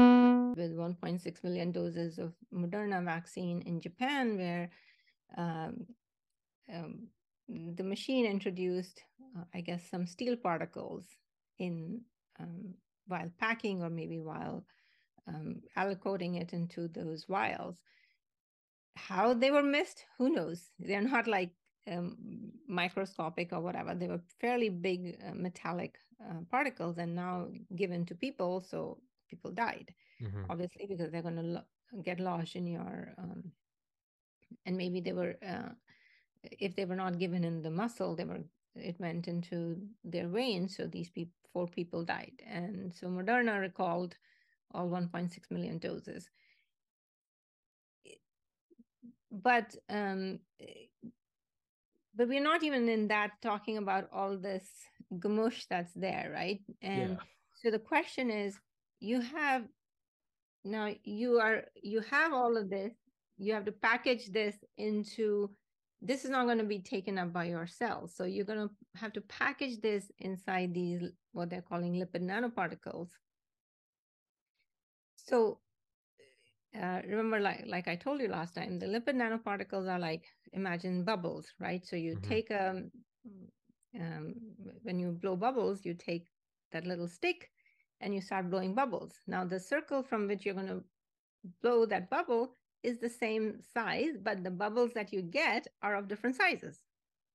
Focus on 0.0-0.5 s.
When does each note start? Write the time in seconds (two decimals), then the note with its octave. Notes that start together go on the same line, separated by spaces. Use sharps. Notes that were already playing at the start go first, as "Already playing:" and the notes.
Already playing: B3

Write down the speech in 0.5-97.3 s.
with 1.6 million doses of Moderna vaccine in Japan, where um, um, the machine introduced, uh, I guess, some steel particles in um, while packing or maybe while um, aliquoting it into those vials. How they were missed, who knows? They're not like um, microscopic or whatever. They were fairly big uh, metallic uh, particles and now given to people. So people died, mm-hmm. obviously, because they're going to lo- get lost in your, um, and maybe they were, uh, if they were not given in the muscle, they were, it went into their veins. So these people, four people died. And so Moderna recalled all 1.6 million doses. But um, but we're not even in that talking about all this gamush that's there, right? And yeah. so the question is, you have now you are you have all of this. You have to package this into this is not going to be taken up by your cells. So you're going to have to package this inside these what they're calling lipid nanoparticles so uh, remember, like like I told you last time, the lipid nanoparticles are like imagine bubbles, right? So you mm-hmm. take a um, um, when you blow bubbles, you take that little stick and you start blowing bubbles. Now the circle from which you're going to blow that bubble is the same size, but the bubbles that you get are of different sizes.